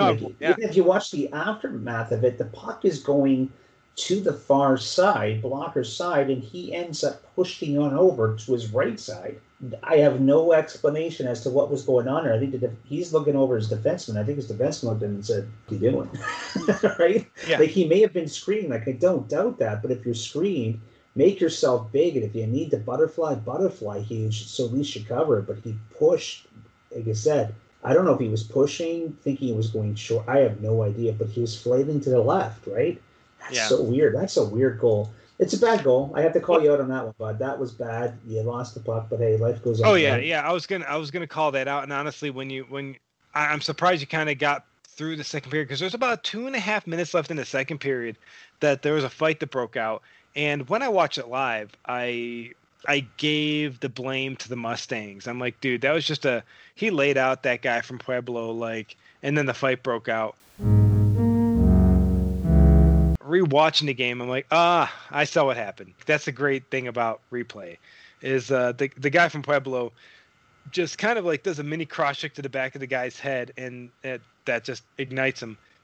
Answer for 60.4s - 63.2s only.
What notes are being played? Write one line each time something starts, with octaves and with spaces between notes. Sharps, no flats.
B1 G#2
A#3
C#2 F#2
C#2 E3